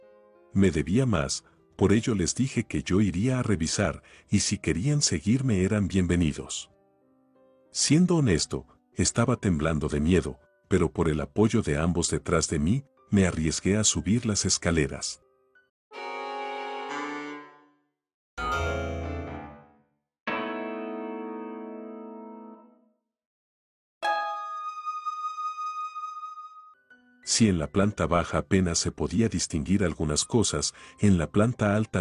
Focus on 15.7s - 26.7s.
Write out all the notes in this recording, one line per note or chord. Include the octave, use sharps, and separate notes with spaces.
C4 C#4 F#4 G#4 A#4 C#5
D3
A#1 F2 B3 G#4 A#4 D#6 F6
E2 C#3 E3 C5 F6
G#3 C4 B4 C#5
C4 D4 A4
D2
A3 B3 D#4 E4 C#5
E5 G#5 D#6